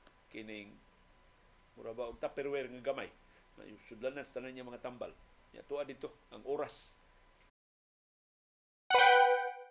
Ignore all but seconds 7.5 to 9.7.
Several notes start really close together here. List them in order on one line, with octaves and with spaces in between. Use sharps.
F#5 B4 G5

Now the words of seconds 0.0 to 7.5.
kining mura ba og tupperware nga gamay na yung sudlanan sa tanan niya mga tambal nya tuwa dito ang oras